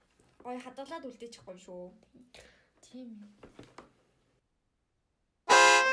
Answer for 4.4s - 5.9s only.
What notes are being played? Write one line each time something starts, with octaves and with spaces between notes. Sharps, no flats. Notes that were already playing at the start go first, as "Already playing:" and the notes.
F4 G#4 C5 B5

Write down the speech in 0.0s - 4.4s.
Гой хадгалаад үлдээчихгүй шүү. Тийм